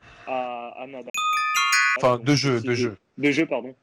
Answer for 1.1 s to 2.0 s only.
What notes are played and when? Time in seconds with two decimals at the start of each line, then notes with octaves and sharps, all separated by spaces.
1.14 D#6 D#7
1.33 A6 D7
1.55 C#6 F6 C7 D#7 F7
1.72 F#6 G#6 A6 B6 D7 D#7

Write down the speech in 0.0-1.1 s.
à, à Nadal.